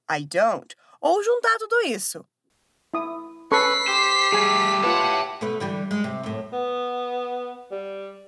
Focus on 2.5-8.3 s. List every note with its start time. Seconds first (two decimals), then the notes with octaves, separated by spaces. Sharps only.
2.94 E4 D#6
3.51 C#4 A4 B4 C#6 B6 C7
3.88 G4 C5
4.32 G3 A3 G#4 G#5
4.84 F4 B4 C#5 E5 F#5 A5
5.41 B2 A3 B4
5.60 D3 E3 G3
5.91 G#3
6.04 C3
6.23 F#2 A2
6.52 B3
7.71 G3